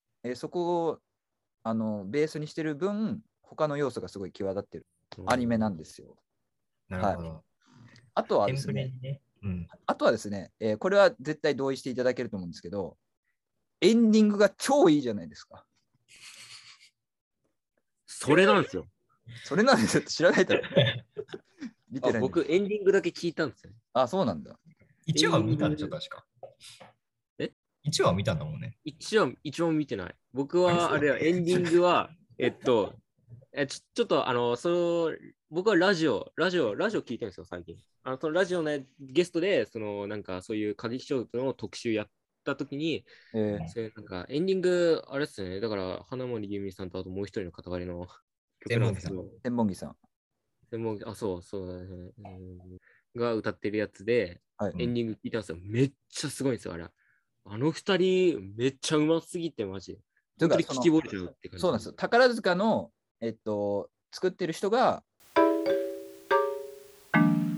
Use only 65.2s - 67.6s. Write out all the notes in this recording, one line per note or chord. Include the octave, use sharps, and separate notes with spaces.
E4 G4 G#4 D5 E5 B5
G4 C#5
G4 G#4 C#5 A#5 D6
D#3 F3 G#3 A#3 D4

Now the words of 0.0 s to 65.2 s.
えーそこをあのベースにしてる分、他の要素がすごい際立ってるアニメなんですよ。なるほど。あとはですね、ね。うん。あとはですね、えーこれは絶対同意していただけると思うんですけど、エンディングが超いいじゃないですか。それなんですよ。それなんですよ知らないだろ。見てない僕、エンディングだけ聞いたんですよ。あ、そうなんだ。1話見たんでしょ、確か。え ?1 話見たんだもんね。一応、一応見てない。僕は、あれは、エンディングは、 えっと、えちょちょっと、あの、その、僕はラジオ、ラジオ、ラジオ聞いてるんですよ、最近。あの、そのラジオのゲストで、その、なんか、そういう過激小説の特集やったときに、えーそれなんか、エンディング、あれっすね、だから、花森由美さんと、あともう一人の塊の曲なんですけど、天文木さん。でもあ、そう、そうだね、うんが歌ってるやつで、はい。エンディング聞いたんですよ。めっちゃすごいんですよ、あれ。あの二人、めっちゃうますぎて、マジ。本当に聞き惚れちゃうって感じ。そうなんですよ。宝塚の、えっと、作ってる人が、